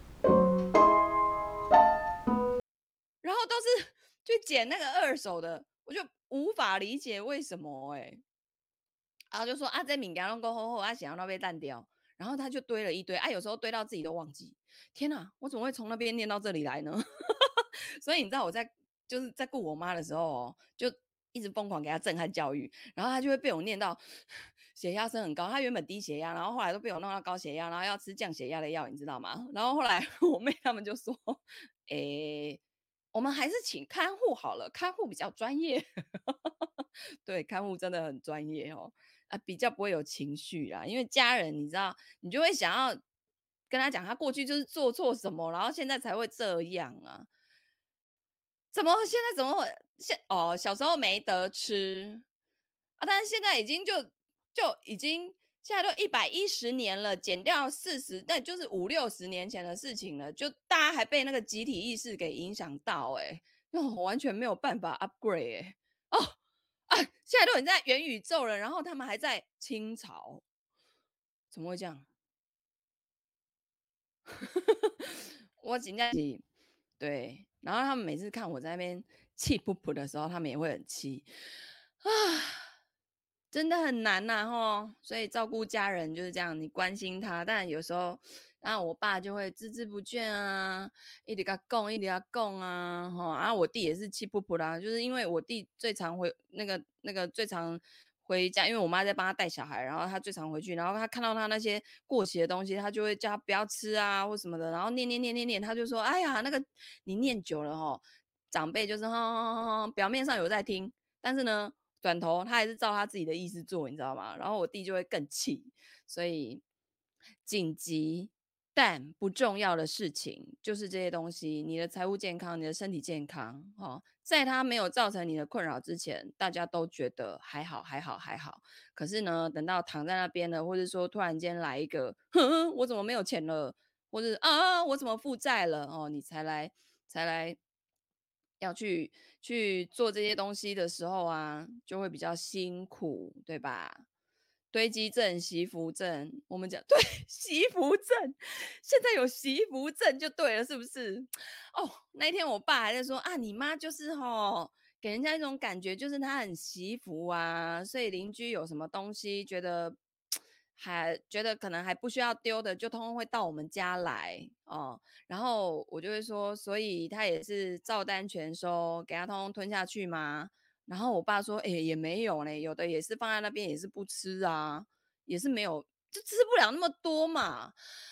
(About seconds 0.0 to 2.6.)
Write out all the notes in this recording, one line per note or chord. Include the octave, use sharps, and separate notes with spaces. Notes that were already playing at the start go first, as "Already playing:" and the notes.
F#3 F#4 C5
E4 G#4 D#5 C6
D#5 F5 A5
B3